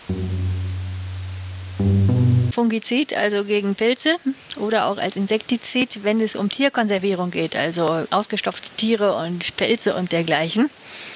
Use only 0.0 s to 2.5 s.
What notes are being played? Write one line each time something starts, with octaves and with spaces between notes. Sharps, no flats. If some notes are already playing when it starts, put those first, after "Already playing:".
F#2
G2
B2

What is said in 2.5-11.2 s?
Fungizid, also gegen Pilze oder auch als Insektizid, wenn es um Tierkonservierung geht, also ausgestopfte Tiere und Pelze und dergleichen.